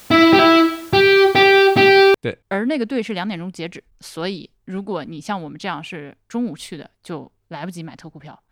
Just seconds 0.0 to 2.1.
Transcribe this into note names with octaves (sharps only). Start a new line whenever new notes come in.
E4
G4
E4
G4
G4
G4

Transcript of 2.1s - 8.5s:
对，而那个队是两点钟截止，所以如果你像我们这样是中午去的，就来不及买特窟票。